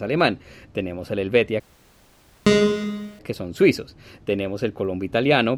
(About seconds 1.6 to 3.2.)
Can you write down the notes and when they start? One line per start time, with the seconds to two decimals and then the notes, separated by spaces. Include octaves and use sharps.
2.46 G#3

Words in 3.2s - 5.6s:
que son suizos, tenemos el Colombo italiano,